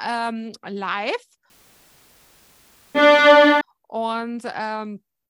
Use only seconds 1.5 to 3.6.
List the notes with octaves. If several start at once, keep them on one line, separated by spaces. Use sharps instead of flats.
D4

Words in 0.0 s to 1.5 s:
ähm, live